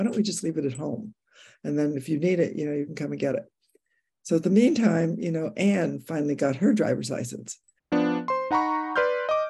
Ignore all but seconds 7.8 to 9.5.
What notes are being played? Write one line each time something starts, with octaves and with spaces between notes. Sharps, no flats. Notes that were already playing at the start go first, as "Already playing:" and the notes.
F3 B3 D4
C5 C6
D#4 F#5 A#5 B5 C#6
B4 D5 C6 F6 G6
D#5 D6